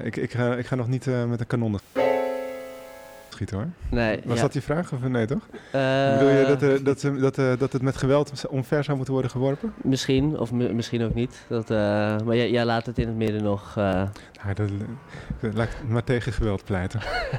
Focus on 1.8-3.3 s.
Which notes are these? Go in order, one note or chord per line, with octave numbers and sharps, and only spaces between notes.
C4 G#4 A4 C#5 E5 F#5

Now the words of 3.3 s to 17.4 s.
schieten hoor. Nee, Was dat je vraag of nee toch? Uh, Bedoel je dat, uh, dat, dat, dat, dat het met geweld omver zou moeten worden geworpen? Misschien, of misschien ook niet. Dat, maar jij, jij, laat het in het midden nog... Ja, dat, laat maar tegen geweld pleiten.